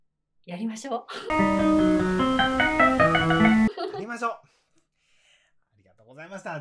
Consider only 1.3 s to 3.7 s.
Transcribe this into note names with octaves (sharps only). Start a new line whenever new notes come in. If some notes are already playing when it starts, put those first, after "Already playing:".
Already playing: D#4
G3
D#4
F#3
F#3
C4
C4 G5
D#4 F#5
C4 E5
E3 D#5
F#5
E3
F#5
A3
F#5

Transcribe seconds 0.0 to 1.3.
やりましょ